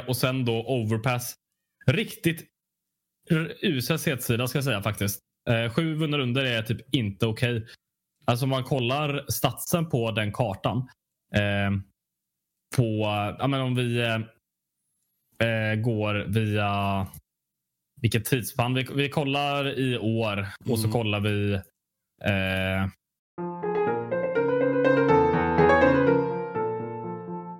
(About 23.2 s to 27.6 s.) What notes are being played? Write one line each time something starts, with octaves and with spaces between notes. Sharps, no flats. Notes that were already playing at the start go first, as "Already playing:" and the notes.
F3
F3 G#4
G#4
A#2 A#4
F3 C5
C5
C#3 A#4
B4
C#3 C5
B4
C#3 C5
A#4
E2 A4
E2
E2 G#4
C#5
C#3 C5
B4
F3 A#4
F3
A#2 A4
A#2
F3
F3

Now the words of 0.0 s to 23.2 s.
Och sen då Overpass. Riktigt usel setsida ska jag säga faktiskt. Eh, sju vunna runder är typ inte okej. Alltså om man kollar statsen på den kartan. Eh, på, ja, men om vi eh, eh, går via vilket tidsspann. Vi, vi kollar i år och så Mm. kollar vi eh,